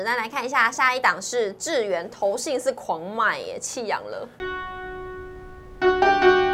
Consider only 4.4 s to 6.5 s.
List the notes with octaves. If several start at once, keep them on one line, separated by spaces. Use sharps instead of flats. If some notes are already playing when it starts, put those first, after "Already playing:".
Already playing: F#4
F#4
G4
F#4